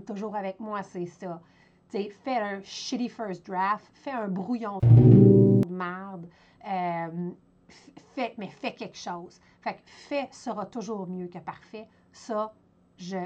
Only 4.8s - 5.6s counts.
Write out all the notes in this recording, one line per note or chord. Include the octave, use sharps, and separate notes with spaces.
A#2
D#3
B2
C#3
G3